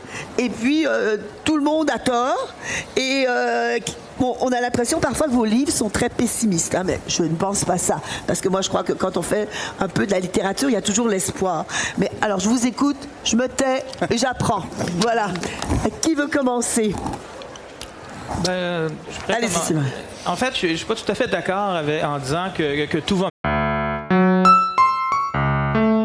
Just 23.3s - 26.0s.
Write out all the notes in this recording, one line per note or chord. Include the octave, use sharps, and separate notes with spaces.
D2
F#3
E6
C6
C#6
C#2
A3